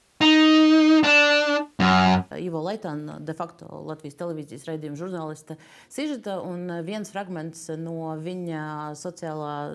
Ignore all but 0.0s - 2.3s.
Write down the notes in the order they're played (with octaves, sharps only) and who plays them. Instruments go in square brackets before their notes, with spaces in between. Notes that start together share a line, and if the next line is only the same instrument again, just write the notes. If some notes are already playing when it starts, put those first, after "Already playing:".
[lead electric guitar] D#4
D4
F#2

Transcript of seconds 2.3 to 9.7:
Ivo Leitāna, de facto Latvijas televīzijas raidījuma žurnālista Sižeta, un viens fragments no viņa sociālā